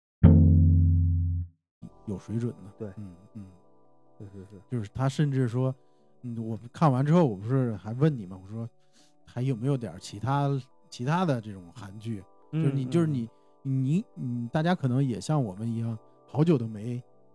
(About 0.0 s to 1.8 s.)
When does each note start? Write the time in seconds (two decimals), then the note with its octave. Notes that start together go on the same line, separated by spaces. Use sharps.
0.23 F2 D#3 A3 C4